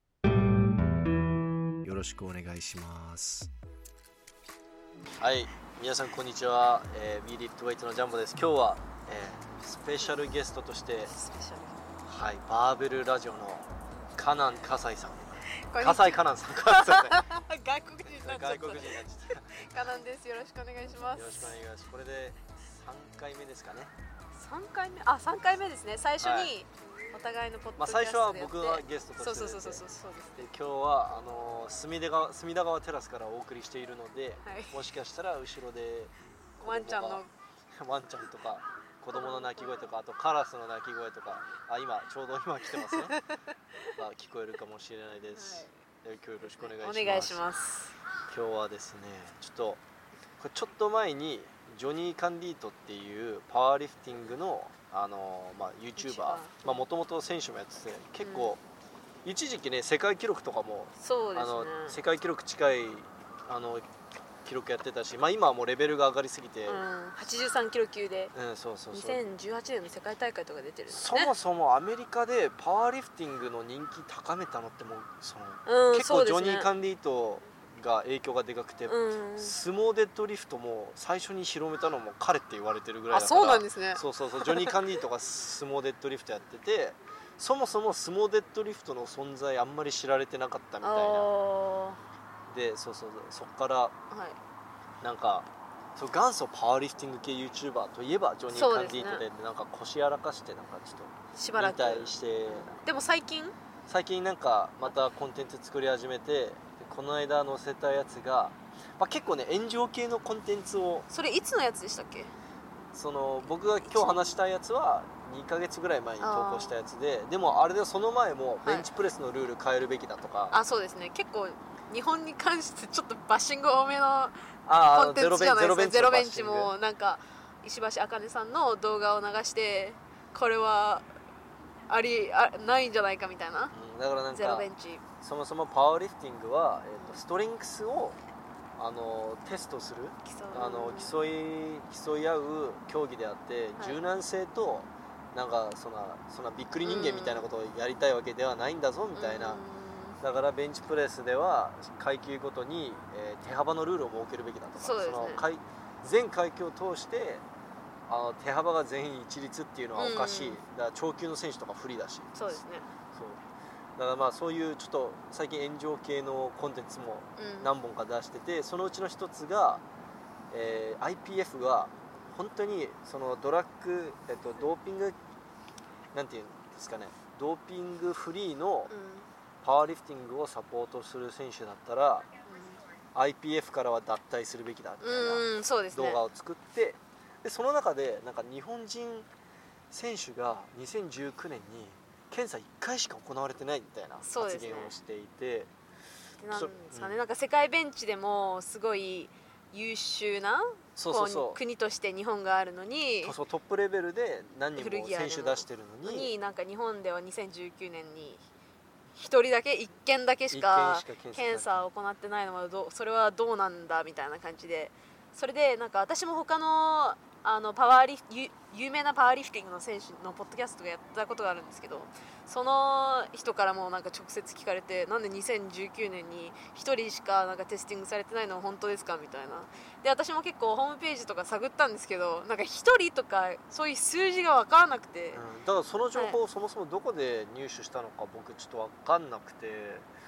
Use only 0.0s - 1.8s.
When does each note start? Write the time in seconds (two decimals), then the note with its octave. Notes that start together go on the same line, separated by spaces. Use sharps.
0.24 B1 A2 G3
0.78 E2
1.05 E3